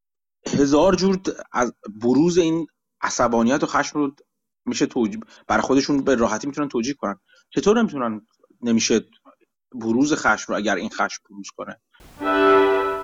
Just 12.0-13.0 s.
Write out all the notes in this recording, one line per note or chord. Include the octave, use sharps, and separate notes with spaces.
D4 G4 B4 E5